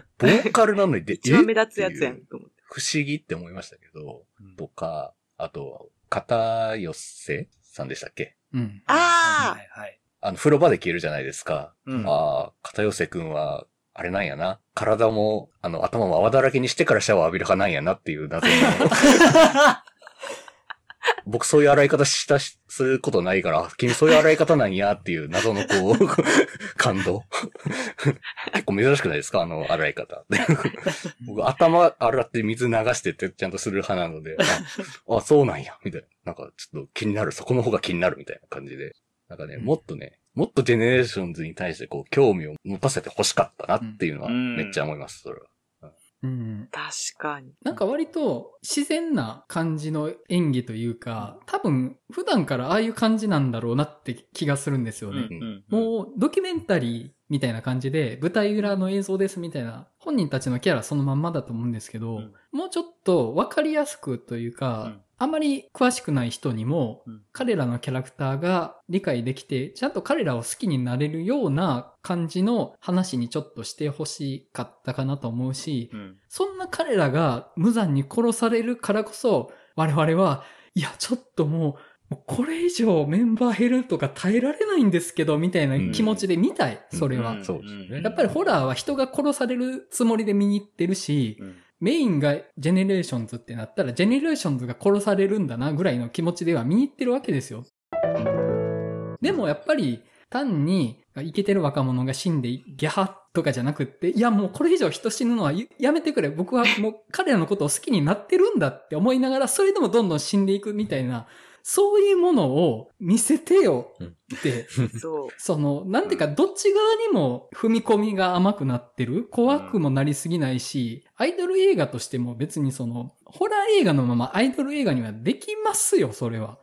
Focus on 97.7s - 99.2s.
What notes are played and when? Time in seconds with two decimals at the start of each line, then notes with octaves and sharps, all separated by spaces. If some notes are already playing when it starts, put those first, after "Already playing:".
97.93 E5
98.03 E3 D5
98.14 A2 D5
98.26 C#5
98.34 E3 B4
98.49 A2 A4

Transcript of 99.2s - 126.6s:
でもやっぱり、単に、イケてる若者が死んで、ギャハとかじゃなくって、いやもうこれ以上人死ぬのはややめてくれ。僕はもう彼らのことを好きになってるんだって思いながら、それでもどんどん死んでいくみたいな、そういうものを見せてよって、そう。その、なんていうか、どっち側にも踏み込みが甘くなってる怖くもなりすぎないし、アイドル映画としても別にその、ホラー映画のままアイドル映画にはできますよ、それは。